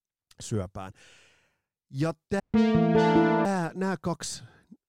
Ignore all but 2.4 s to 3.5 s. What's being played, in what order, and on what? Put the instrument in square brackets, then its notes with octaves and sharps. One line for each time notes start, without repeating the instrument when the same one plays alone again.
[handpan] A3 [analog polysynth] A#3
[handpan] E3
[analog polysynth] D4 [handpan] A4
[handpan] E4